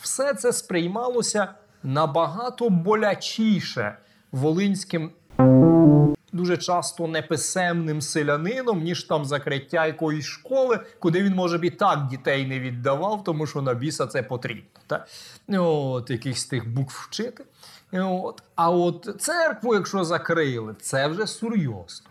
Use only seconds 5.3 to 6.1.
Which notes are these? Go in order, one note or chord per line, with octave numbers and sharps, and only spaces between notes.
C3
E3
D3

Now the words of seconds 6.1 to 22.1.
Дуже часто неписемним селянином, ніж там закриття якоїсь школи, куди він, може б, і так дітей не віддавав, тому що на біса це потрібно. Та? От, якихось тих букв вчити. От. А от церкву, якщо закрили, це вже серйозно.